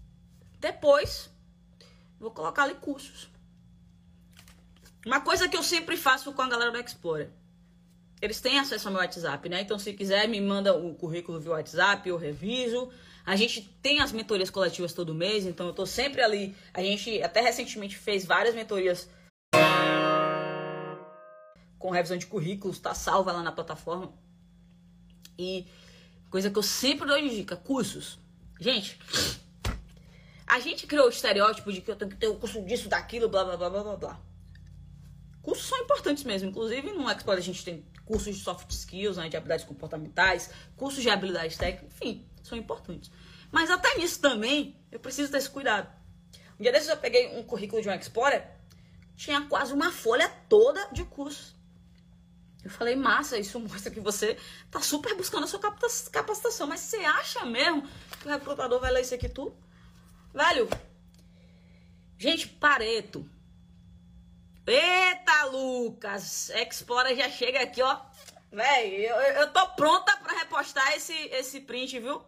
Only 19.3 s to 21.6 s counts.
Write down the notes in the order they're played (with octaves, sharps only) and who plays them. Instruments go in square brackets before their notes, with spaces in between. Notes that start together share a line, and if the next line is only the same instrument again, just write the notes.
[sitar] D#3 F#3 F4 [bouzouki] C5 D#5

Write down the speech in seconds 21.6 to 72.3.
com revisão de currículos, tá salva lá na plataforma. E coisa que eu sempre dou de dica, cursos. Gente, a gente criou o estereótipo de que eu tenho que ter o curso disso, daquilo, blá blá blá blá blá blá. Cursos são importantes mesmo. Inclusive, no Explore a gente tem cursos de soft skills, né, de habilidades comportamentais, cursos de habilidades técnicas, enfim, são importantes. Mas até nisso também eu preciso ter esse cuidado. Um dia desses eu peguei um currículo de um Explorer, tinha quase uma folha toda de cursos. Eu falei, massa, isso mostra que você tá super buscando a sua capacitação, mas você acha mesmo que o recrutador vai ler isso aqui tudo? Velho, gente, Pareto, Eita, Lucas! Explora já chega aqui, ó. Véi, eu, eu tô pronta pra repostar esse, esse print, viu?